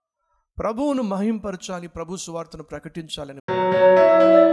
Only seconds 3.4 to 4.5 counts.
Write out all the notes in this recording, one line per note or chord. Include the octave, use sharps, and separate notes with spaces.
F#3
F#3 C#5
E4
E4
D5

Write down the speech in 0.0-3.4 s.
ప్రభువును మహింపరచాలి ప్రభు సువార్తను ప్రకటించాలనే